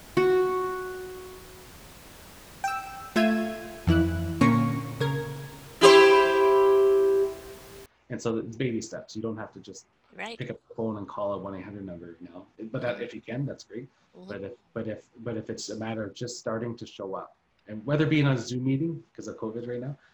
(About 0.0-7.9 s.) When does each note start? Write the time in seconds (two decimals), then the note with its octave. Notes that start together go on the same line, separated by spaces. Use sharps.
0.17 F#4
2.64 G5 E6
3.16 A3 F4 E5 E6 G#6 D#7
3.87 F2 E3 E4 F#6
4.41 A#2 D3 A#3 C#4 C#6
5.00 C#3 A#4 G#6
5.81 E4 G4 C5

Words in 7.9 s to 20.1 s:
And so it's baby steps. You don't have to just right. pick up the phone and call a one eight hundred number. now. but that, if you can, that's great. Mm-hmm. But if but if but if it's a matter of just starting to show up, and whether being on a Zoom meeting because of COVID right now,